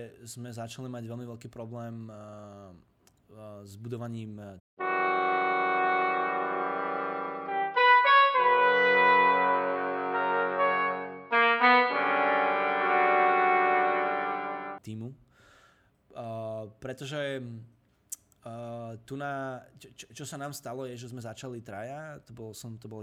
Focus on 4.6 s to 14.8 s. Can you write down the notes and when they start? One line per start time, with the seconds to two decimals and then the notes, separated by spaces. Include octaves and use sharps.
4.80 F#2 E3 G3 F#4
7.47 G4
7.76 B4
8.05 C#5
8.35 F#2 C#3 F#3 B4
10.13 A#4
10.58 C#5
11.31 A#3
11.61 B3
11.90 F#2 D3 G3 C#4
12.79 F#4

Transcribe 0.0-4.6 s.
sme začali mať veľmi veľký problém uh, uh, s budovaním